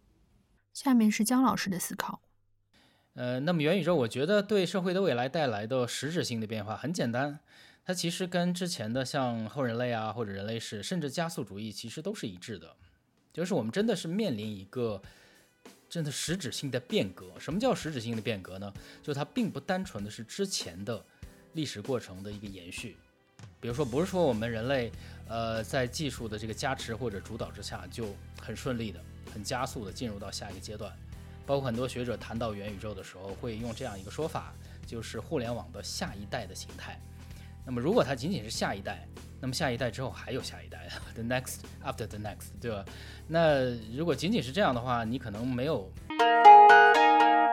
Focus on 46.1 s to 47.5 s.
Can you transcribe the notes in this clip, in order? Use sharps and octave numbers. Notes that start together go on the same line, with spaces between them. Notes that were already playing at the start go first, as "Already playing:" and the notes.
Already playing: D#4
A#3
G#4
A#3 F#5
D#4 G#5
A#3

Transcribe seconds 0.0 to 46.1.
下面是姜老师的思考。呃，那么元宇宙，我觉得对社会的未来带来的实质性的变化很简单，它其实跟之前的像后人类啊，或者人类史，甚至加速主义，其实都是一致的，就是我们真的是面临一个真的实质性的变革。什么叫实质性的变革呢？就它并不单纯的是之前的历史过程的一个延续。比如说，不是说我们人类，呃，在技术的这个加持或者主导之下，就很顺利的、很加速的进入到下一个阶段。包括很多学者谈到元宇宙的时候，会用这样一个说法，就是互联网的下一代的形态。那么，如果它仅仅是下一代，那么下一代之后还有下一代，the next after the next，对吧？那如果仅仅是这样的话，你可能没有